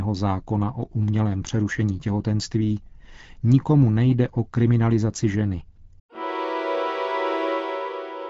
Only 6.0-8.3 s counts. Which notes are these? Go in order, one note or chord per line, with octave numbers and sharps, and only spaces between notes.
E4 F#4 G4 A#4 B4 C#5